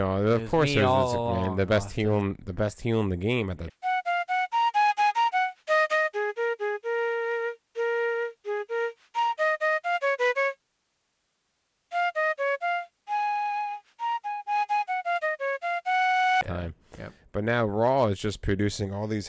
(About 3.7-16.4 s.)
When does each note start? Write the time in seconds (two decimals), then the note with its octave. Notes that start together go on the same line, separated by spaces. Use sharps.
3.83 F#5
4.06 F5
4.28 F#5
4.52 A#5
4.75 G#5
4.98 G#5
5.16 A#5
5.33 F#5
5.68 D#5
5.90 D#5
6.14 G#4
6.37 A#4
6.60 G#4
6.84 A#4
7.76 A#4
8.46 G#4
8.69 A#4
9.15 A#5
9.38 D#5
9.61 D#5
9.84 F5
10.02 C#5
10.19 B4
10.36 C#5
11.93 F5
12.15 D#5
12.38 C#5
12.61 F5
13.09 G#5
14.00 A#5
14.24 G#5
14.47 G#5
14.69 G#5
14.88 F#5
15.05 F5
15.22 D#5
15.39 C#5
15.62 F5
15.86 F#5